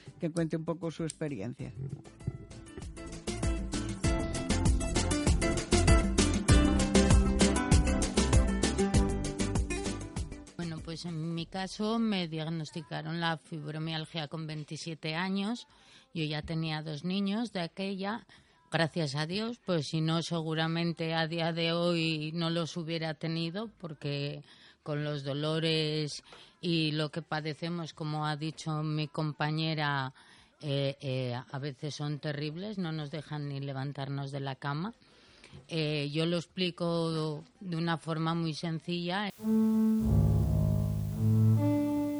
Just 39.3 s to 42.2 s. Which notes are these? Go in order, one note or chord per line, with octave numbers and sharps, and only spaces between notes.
A3
G#1 C#2
G#1
A2
D4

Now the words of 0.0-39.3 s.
que cuente un poco su experiencia. Bueno, pues en mi caso me diagnosticaron la fibromialgia con 27 años. Yo ya tenía dos niños de aquella. Gracias a Dios, pues si no, seguramente a día de hoy no los hubiera tenido porque con los dolores y lo que padecemos, como ha dicho mi compañera, eh, eh, a veces son terribles, no nos dejan ni levantarnos de la cama. Eh, yo lo explico de una forma muy sencilla.